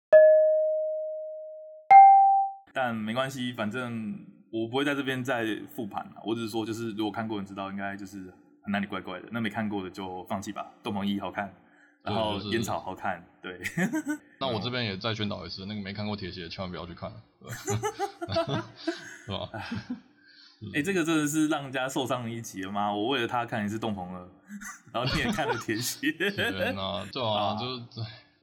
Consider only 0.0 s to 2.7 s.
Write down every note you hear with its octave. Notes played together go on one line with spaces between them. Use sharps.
D#5
G5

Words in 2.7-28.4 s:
但没关系，反正我不会在这边再复盘了。我只是说，就是如果看过的人知道，应该就是哪里怪怪的。那没看过的就放弃吧。东鹏一好看，然后烟草好看，对。那我这边也再宣导一次，那个没看过铁血，千万不要去看，是吧？哎、欸，这个真的是让人家受伤的一集了吗？我为了他看一次东鹏二，然后你也看了铁血，啊对啊，就 是。